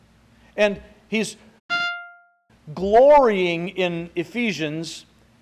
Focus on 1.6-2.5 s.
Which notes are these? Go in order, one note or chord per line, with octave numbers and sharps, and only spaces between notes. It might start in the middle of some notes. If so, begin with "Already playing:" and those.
F5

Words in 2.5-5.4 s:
glorying in Ephesians